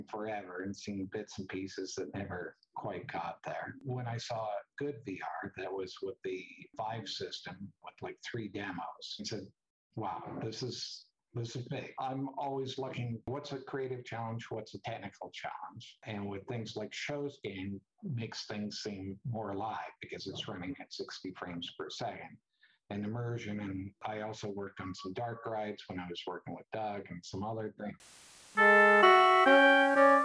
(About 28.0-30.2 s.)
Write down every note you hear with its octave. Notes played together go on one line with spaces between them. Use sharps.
G#3 A4
F#4 E5
C#4 G5
C#4 D5